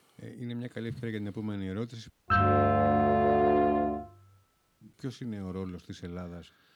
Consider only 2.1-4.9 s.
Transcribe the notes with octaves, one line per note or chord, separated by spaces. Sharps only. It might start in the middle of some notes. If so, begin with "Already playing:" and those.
D2 G2 F4 E6 G6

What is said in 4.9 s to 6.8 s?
Ποιος είναι ο ρόλος της Ελλάδας